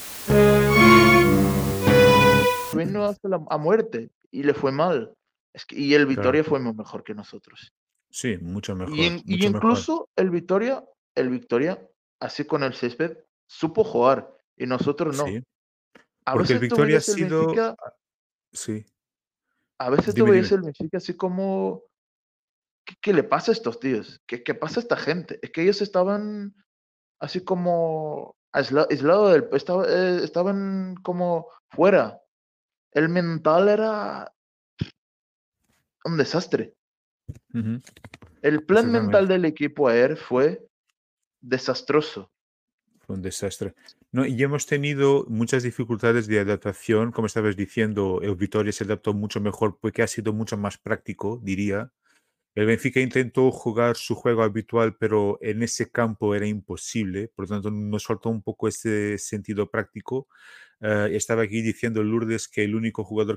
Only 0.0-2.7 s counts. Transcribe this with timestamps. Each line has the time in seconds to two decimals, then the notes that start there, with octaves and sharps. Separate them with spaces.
0.30 C#2 G#3
0.75 A2 F4 C#6
1.23 G2
1.87 C2 G#2 C#3 B4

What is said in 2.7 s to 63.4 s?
vino hasta la, a muerte y le fue mal. Es que, y el Victoria fue mejor que nosotros. Sí, mucho mejor. Y, incluso el Victoria, el Victoria, así con el césped, supo jugar y nosotros no. Sí. Porque el Victoria ha sido. sí. A veces tú ves el Benfica así como, ¿qué, le pasa a estos tíos? ¿Qué, ¿Qué pasa a esta gente? Es que ellos estaban así como aislados del... Estaba, eh, estaban como fuera. El mental era un desastre. El plan mental del equipo ayer fue desastroso un desastre. No, y hemos tenido muchas dificultades de adaptación, como estabas diciendo, el Vitoria se adaptó mucho mejor porque ha sido mucho más práctico, diría. El Benfica intentó jugar su juego habitual, pero en ese campo era imposible, por lo tanto nos faltó un poco ese sentido práctico. Eh, estaba aquí diciendo Lourdes que el único jugador